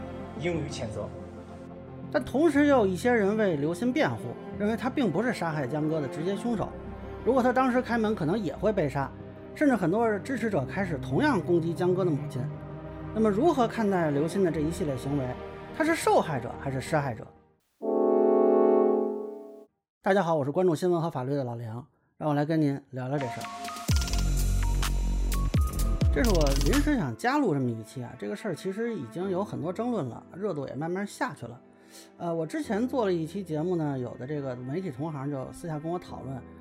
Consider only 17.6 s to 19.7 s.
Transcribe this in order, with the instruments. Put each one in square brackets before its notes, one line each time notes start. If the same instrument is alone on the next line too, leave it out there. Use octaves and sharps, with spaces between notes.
[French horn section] A3 C4 D4 F#4 G#4